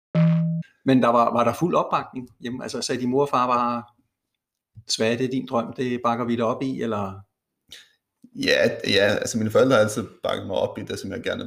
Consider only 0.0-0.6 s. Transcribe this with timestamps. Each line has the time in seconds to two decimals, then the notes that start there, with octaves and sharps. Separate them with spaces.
0.15 E3